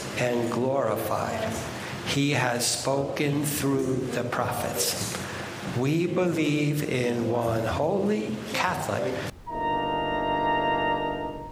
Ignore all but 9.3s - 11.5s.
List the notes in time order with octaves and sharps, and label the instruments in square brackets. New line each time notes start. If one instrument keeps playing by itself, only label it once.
[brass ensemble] G1 A#3 D4 D#4 E5 A#5